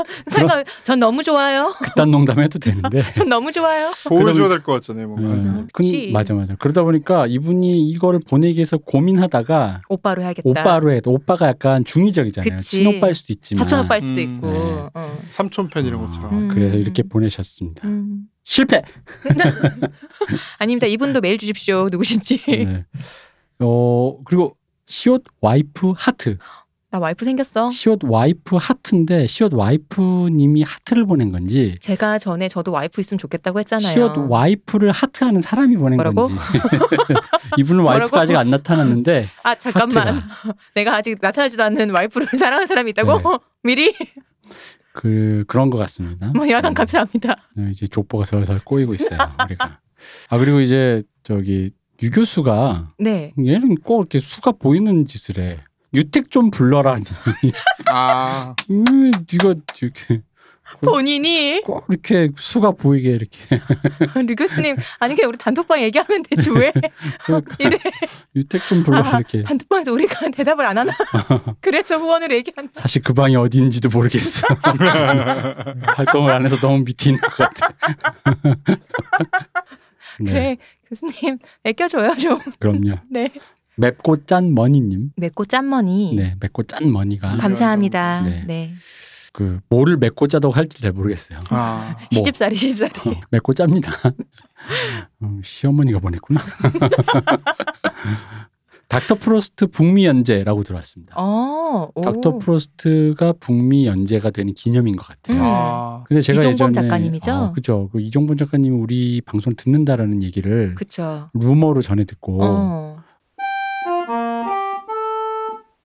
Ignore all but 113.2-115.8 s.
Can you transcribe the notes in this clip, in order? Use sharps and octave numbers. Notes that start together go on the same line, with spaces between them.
G5
F4
A#3
G4
A4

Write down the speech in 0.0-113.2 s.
상관 전 너무 좋아요. 그딴 농담 해도 되는데 전 너무 좋아요. 보여줘야 될 것 같잖아요. 뭔가. 음, 아, 근- 그치. 맞아 맞아 그러다 보니까 이분이 이거를 보내기 위해서 고민하다가 오빠로 해야겠다. 오빠로 해도 오빠가 약간 중의적이잖아요 그치. 친오빠일 수도 있지만 사촌 오빠일 수도 음, 있고. 네. 어. 삼촌 팬 이런 것처럼. 음. 그래서 이렇게 보내셨습니다 음. 실패 아닙니다. 이분도 메일 주십시오. 누구신지. 네. 어 그리고 시옷 와이프 하트 나 와이프 생겼어. 시옷 와이프 하트인데 시옷 와이프님이 하트를 보낸 건지 제가 전에 저도 와이프 있으면 좋겠다고 했잖아요. 시옷 와이프를 하트하는 사람이 보낸 뭐라고? 건지 이분은 와이프가? 아직 안 나타났는데 아 잠깐만. 하트가. 내가 아직 나타나지도 않는 와이프를 사랑하는 사람이 있다고? 네. 미리? 그 그런 것 같습니다. 뭐 약간 음, 감사합니다. 이제 족보가 슬슬 꼬이고 있어요 우리가. 아 그리고 이제 저기 유 교수가 네. 얘는 꼭 이렇게 수가 보이는 짓을 해. 유택 좀 불러라니. 아, 음, 네가 이렇게 본인이 꼭 이렇게 수가 보이게 이렇게 류 교수님 아니 그냥 우리 단톡방 얘기하면 되지 왜 이래 유택 좀 불러 아, 이렇게. 단톡방에서 우리가 대답을 안 하나 그래서 후원을 얘기한다 사실 그 방이 어디인지도 모르겠어. 활동을 안 해서 너무 밑에 있는 것 같아. 네, 그래 교수님 애껴줘요 좀 그럼요. 네. 맵고 짠 머니님. 맵고 짠 머니 네, 맵고 짠 머니가 감사합니다 네. 네. 그 뭐를 맵고 짜다고 할지 잘 모르겠어요. 아, 뭐. 시집살이 시집살이 어, 맵고 짭니다. 어, 시어머니가 보냈구나. 닥터 프로스트 북미 연재라고 들어왔습니다. 어, 오. 닥터 프로스트가 북미 연재가 되는 기념인 것 같아요. 음. 아, 근데 제가 이종범 예전에 작가님이죠? 어, 그죠. 그 이종범 작가님이 우리 방송 듣는다라는 얘기를 그쵸 루머로 전해 듣고 어,